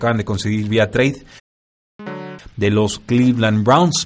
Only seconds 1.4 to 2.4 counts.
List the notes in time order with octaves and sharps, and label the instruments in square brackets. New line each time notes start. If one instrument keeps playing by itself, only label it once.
[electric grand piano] G#3
D3 F#3